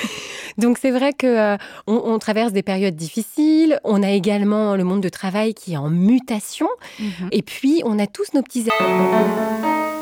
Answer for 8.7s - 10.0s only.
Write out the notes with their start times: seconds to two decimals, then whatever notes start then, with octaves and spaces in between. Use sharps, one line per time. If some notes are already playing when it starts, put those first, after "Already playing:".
Already playing: A4 E5 A5 D#6
8.80 F#3
8.99 F#3
9.12 A3
9.18 G#3
9.37 A3
9.63 D#4